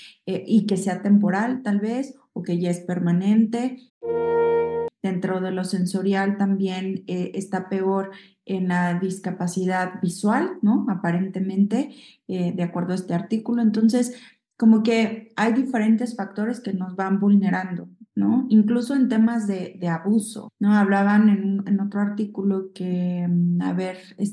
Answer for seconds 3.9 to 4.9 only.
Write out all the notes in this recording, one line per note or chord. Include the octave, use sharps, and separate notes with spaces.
E2 F4 A#4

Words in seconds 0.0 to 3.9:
eh, y que sea temporal tal vez, o que ya es permanente.